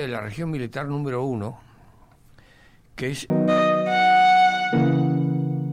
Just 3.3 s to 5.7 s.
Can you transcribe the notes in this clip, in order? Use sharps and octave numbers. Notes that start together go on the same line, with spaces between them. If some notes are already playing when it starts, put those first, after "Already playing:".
Already playing: D#3 F#3 B3 D#4 A#4
D#5
F#5
C#3 E3 A#3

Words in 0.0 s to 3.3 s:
de la región militar número uno, que es